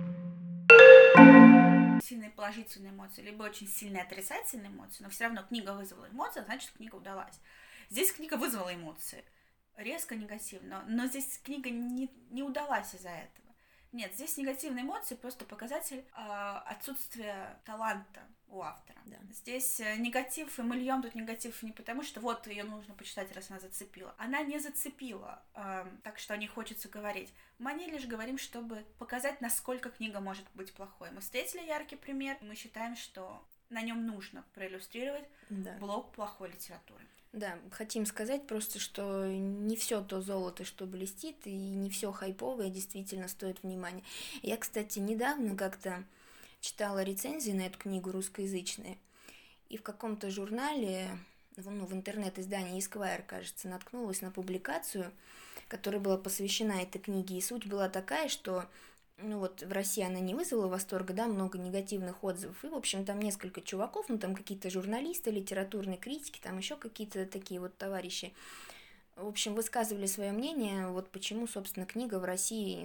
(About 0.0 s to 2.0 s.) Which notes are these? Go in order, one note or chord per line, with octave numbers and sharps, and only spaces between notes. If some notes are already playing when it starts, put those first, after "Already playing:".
Already playing: F3
A#4
C5
F3 A#3 C#4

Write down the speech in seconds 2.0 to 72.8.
сильные положительные эмоции, либо очень сильные отрицательные эмоции, но все равно книга вызвала эмоции, значит книга удалась. Здесь книга вызвала эмоции резко негативно. Но здесь книга не, не удалась из-за этого. Нет, здесь негативные эмоции просто показатель э, отсутствия таланта у автора. Да. Здесь э, негатив, и мы льем тут негатив не потому, что вот ее нужно почитать, раз она зацепила. Она не зацепила, э, так что о ней хочется говорить. Мы о ней лишь говорим, чтобы показать, насколько книга может быть плохой. Мы встретили яркий пример, мы считаем, что на нем нужно проиллюстрировать да. блок плохой литературы. Да, хотим сказать просто, что не все то золото, что блестит, и не все хайповое действительно стоит внимания. Я, кстати, недавно как-то читала рецензии на эту книгу русскоязычные, и в каком-то журнале, ну, в интернет-издании Esquire, кажется, наткнулась на публикацию, которая была посвящена этой книге, и суть была такая, что ну вот в России она не вызвала восторга, да, много негативных отзывов. И, в общем, там несколько чуваков, ну там какие-то журналисты, литературные критики, там еще какие-то такие вот товарищи. В общем, высказывали свое мнение, вот почему, собственно, книга в России,